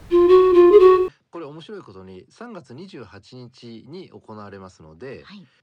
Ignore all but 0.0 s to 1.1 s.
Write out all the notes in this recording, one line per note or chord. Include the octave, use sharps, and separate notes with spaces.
F4
F#4
F4
G#4
F#4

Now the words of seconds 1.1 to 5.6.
これ面白いことに3月28日に行われますのえで、はい。